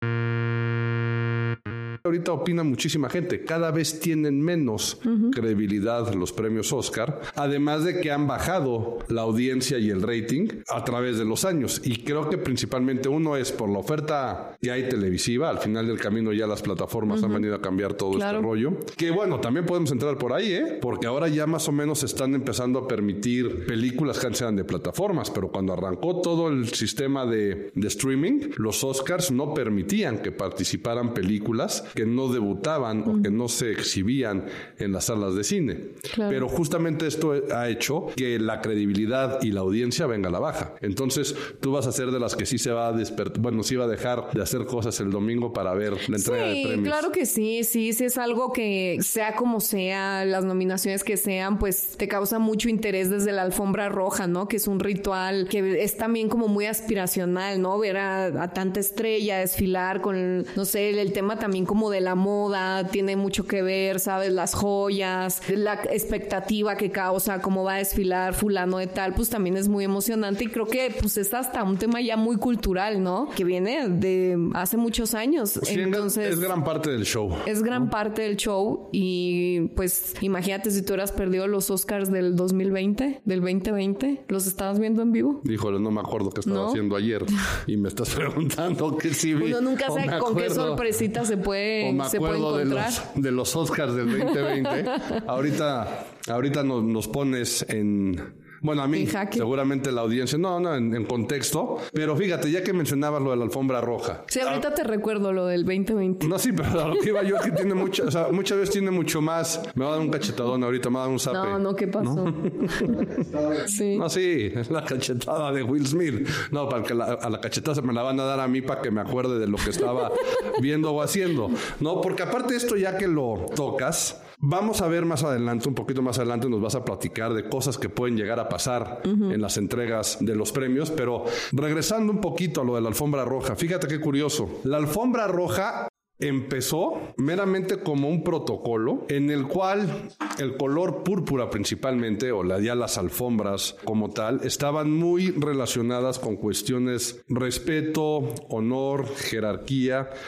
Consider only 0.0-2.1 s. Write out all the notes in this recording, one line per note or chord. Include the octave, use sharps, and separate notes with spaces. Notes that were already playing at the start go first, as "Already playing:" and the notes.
A#2
G#2
A#2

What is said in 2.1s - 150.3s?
ahorita opina muchísima gente. Cada vez tienen menos credibilidad los premios Oscar, además de que han bajado la audiencia y el rating a través de los años. Y creo que principalmente uno es por la oferta que hay televisiva. Al final del camino ya las plataformas han venido a cambiar todo Claro. este rollo. Que bueno, también podemos entrar por ahí, ¿eh? Porque ahora ya más o menos están empezando a permitir películas que antes eran de plataformas, pero cuando arrancó todo el sistema de, de streaming, los Oscars no permitían que participaran películas que no debutaban o que no se exhibían en las salas de cine. Claro. Pero justamente esto ha hecho que la credibilidad y la audiencia venga a la baja. Entonces, tú vas a ser de las que sí se va a despertar, bueno, sí va a dejar de hacer cosas el domingo para ver la entrega de Sí, premios. claro que sí, sí, sí es algo que sea como sea, las nominaciones que sean, pues te causa mucho interés desde la alfombra roja, ¿no? Que es un ritual que es también como muy aspiracional, ¿no? Ver a, a tanta estrella desfilar con, no sé, el, el tema también como de la moda, tiene mucho que ver, ¿sabes? Las joyas, la expectativa que causa, cómo va a desfilar fulano de tal, pues también es muy emocionante y creo que pues es hasta un tema ya muy cultural, ¿no? Que viene de hace muchos años. Sí, en- Entonces, es gran parte del show. es gran parte del show y pues imagínate si tú hubieras perdido los Oscars del 2020, del 2020, ¿los estabas viendo en vivo? Híjole, no me acuerdo qué estaba ¿No? haciendo ayer y me estás preguntando que sí vi. Uno nunca sabe con qué sorpresita se o puede, me se puede acuerdo de encontrar. los, de los Oscars del 2020. ahorita, ahorita nos, nos pones en. Bueno, a mí, seguramente la audiencia, no, no, en, en contexto. Pero fíjate, ya que mencionabas lo de la alfombra roja. Sí, ahorita te recuerdo lo del 2020. No, sí, pero lo que iba yo es que tiene mucho, o sea, muchas veces tiene mucho más. Me va a dar un cachetadón ahorita, me va a dar un zape. No, no, ¿qué pasó? sí. No, sí, es la cachetada de Will Smith. No, para que la- a la cachetada se me la van a dar a mí para que me acuerde de lo que estaba viendo o haciendo. No, porque aparte esto, ya que lo tocas, vamos a ver más adelante, un poquito más adelante, nos vas a platicar de cosas que pueden llegar a pasar en las entregas de los premios. Pero regresando un poquito a lo de la alfombra roja, fíjate qué curioso. La alfombra roja empezó meramente como un protocolo en el cual el color púrpura principalmente, o la, ya las alfombras como tal, estaban muy relacionadas con cuestiones respeto, honor, jerarquía,